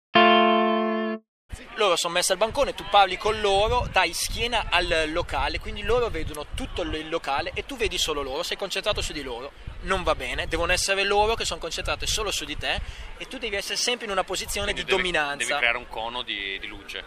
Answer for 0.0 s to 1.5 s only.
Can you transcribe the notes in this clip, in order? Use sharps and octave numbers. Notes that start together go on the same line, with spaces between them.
A3 F4